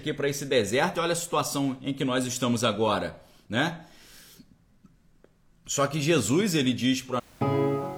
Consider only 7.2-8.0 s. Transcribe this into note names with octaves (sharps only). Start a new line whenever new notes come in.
C#3 E4 G#4
F#3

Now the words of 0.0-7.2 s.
aqui para esse deserto e olha a situação em que nós estamos agora, né? Só que Jesus ele diz para